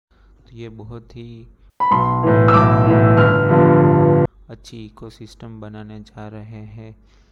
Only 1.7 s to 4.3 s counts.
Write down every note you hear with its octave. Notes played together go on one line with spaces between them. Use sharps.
B5
B1 C6
A2 E3
E6
B1 D6
A2 E3
G1 F6
G2 D3 F3 B3
G1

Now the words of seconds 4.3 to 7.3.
अच्छी इकोसिस्टम बनाने जा रहे हैं